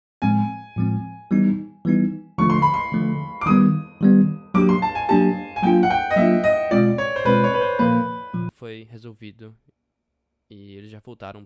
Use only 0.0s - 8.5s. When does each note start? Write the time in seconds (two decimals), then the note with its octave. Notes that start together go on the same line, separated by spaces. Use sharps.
0.22 A2 F3 G#3 C4 G#5
0.76 A2 F3 G#3 C4
1.31 E3 G3 B3 D#4
1.85 E3 G3 B3 D#4
2.38 D3 F3 A3 C#6
2.50 C6
2.62 B5
2.74 C6
2.92 D3 F3 A3
3.41 D6
3.46 D#3 G3 B3 D#6
4.01 D#3 G3 B3
4.54 F#3 A#3 D4 G4 D6
4.69 C6
4.82 A5
4.95 G#5
5.09 F#3 A#3 D4 G4 A5
5.56 G#5
5.63 F#3 A#3 D4 F4 G5
5.83 F#5
5.91 G5
6.11 D#5
6.16 F#3 A#3 D4 F4 E5
6.44 D#5
6.71 B2 G#3 C4 F4 D5
6.98 C#5
7.16 C5
7.25 B2 G#3 C4 F4 B4
7.44 C#5
7.54 B4
7.61 C5
7.79 A#2 F3 A#3 B4
8.33 A#2 F3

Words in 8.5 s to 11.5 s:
foi resolvido. E eles já voltaram